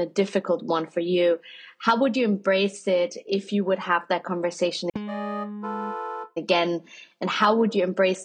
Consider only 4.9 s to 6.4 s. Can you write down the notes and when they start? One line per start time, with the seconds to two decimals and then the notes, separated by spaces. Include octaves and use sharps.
4.95 G#3
5.08 G#4 D5 D#5
5.63 F4 A4 B4